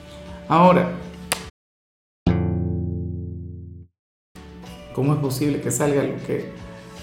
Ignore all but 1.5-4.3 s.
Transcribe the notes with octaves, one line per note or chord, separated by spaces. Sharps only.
F2 A2 D3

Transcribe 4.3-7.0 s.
¿cómo es posible que salga lo que,